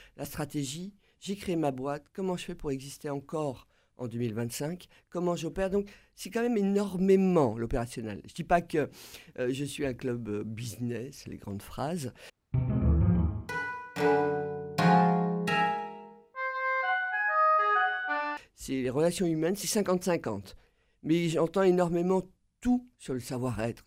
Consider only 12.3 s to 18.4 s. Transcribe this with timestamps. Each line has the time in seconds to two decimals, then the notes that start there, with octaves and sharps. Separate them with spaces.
12.54 B2
12.68 A#2 G#3 A#3 C4
12.81 D2 A2 E3
13.00 G2 A#2 F3 F#3
13.13 D#2 G#2
13.49 B4
13.96 F#2 D3 B4
14.78 F3 G#3 D#4 F4 F#4
15.47 A#4 E5 G#5 A#5
16.36 C5
16.53 C5
16.83 F#5
17.13 G#5
17.29 D#5
17.59 G#4
17.75 F#5
18.08 D4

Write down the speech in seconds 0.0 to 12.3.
la stratégie. J'ai créé ma boîte. Comment je fais pour exister encore en 2025 Comment j'opère Donc, c'est quand même énormément l'opérationnel. Je ne dis pas que euh, je suis un club euh, business, les grandes phrases.